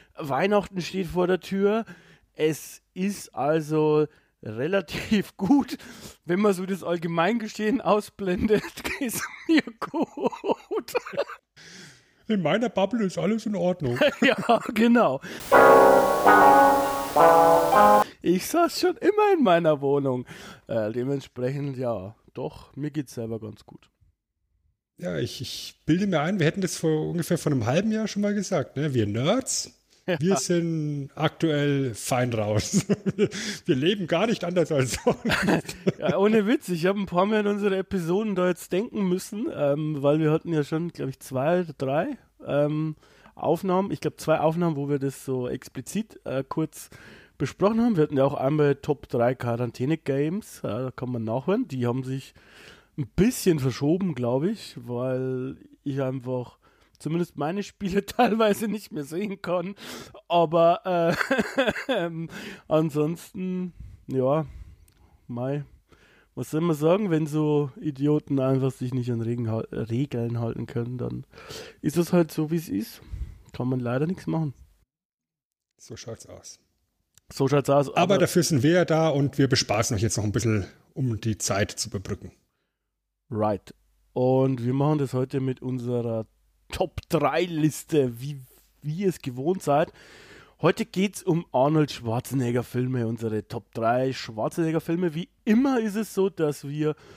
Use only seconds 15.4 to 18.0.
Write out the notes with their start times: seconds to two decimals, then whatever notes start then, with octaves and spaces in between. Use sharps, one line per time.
15.52 C2 D#3 C#4 B4 C#5
16.26 G2 D#3 G#4 F#5 G#5 A#5
16.41 C#4
16.84 A#5
17.16 D3 E3
17.72 G#3 C4 G5